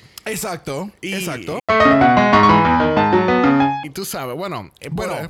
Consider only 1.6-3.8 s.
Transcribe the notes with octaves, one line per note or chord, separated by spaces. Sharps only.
A3 E5
D#5
C#3
E5
B2 F#5
G#3
G#2 C#6
C#6
E3 B5
E2
D#3
G#2 A5
F#3
B3
C#3
G#5